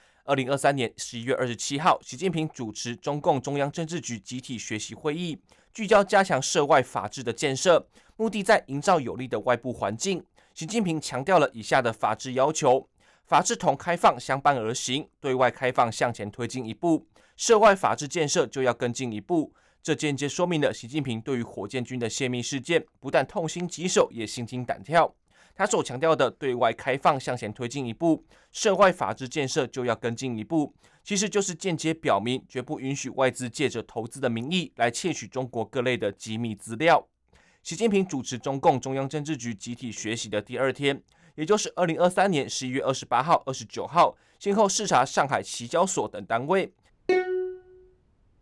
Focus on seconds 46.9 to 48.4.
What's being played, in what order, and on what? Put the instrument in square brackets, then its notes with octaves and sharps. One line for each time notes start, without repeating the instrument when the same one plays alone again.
[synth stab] F#4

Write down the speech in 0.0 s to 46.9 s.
二零二三年十一月二十七号，习近平主持中共中央政治局集体学习会议，聚焦加强涉外法治的建设，目的在营造有利的外部环境。习近平强调了以下的法治要求。法治同开放相伴而行，对外开放向前推进一步，涉外法治建设就要更进一步。这间接说明了习近平对于火箭军的泄密事件不但痛心疾首，也心惊胆跳。他所强调的对外开放向前推进一步，涉外法治建设就要更进一步，其实就是间接表明绝不允许外资借着投资的名义来窃取中国各类的机密资料。习近平主持中共中央政治局集体学习的第二天。也就是二零二三年十一月二十八号、二十九号，先后视察上海期交所等单位，